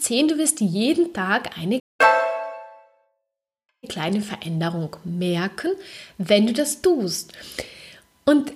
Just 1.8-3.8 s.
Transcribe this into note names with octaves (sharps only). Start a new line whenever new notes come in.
C5 C#5 E5 A5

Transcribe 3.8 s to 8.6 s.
kleine Veränderung merken, wenn du das tust. Und